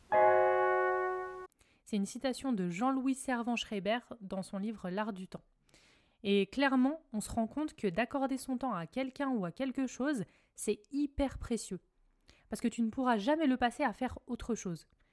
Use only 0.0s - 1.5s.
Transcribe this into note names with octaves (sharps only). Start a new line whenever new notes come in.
F#4 C5 D#5 G#5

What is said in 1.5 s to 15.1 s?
C'est une citation de Jean-Louis Servan-Schreiber dans son livre L'art du temps. Et clairement, on se rend compte que d'accorder son temps à quelqu'un ou à quelque chose, c'est hyper précieux. Parce que tu ne pourras jamais le passer à faire autre chose.